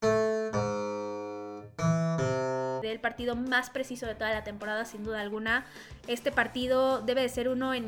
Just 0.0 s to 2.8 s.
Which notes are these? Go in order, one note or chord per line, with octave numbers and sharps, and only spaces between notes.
A3
G#2
E3
C3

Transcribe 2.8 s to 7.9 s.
dé el partido más preciso de toda la temporada, sin duda alguna. Este partido debe de ser uno en